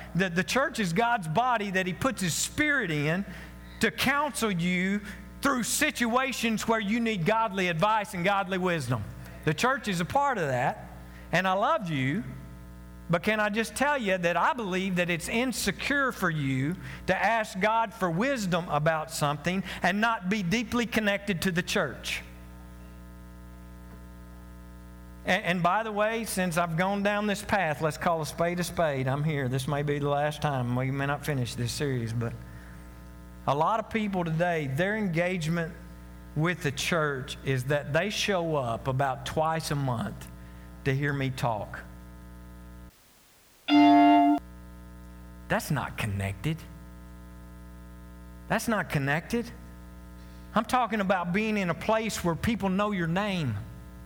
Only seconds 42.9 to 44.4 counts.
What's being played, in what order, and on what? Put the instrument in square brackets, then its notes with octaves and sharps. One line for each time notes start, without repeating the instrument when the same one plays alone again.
[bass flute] D4 [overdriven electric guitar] F5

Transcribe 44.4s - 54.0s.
That's not connected. That's not connected. I'm talking about being in a place where people know your name.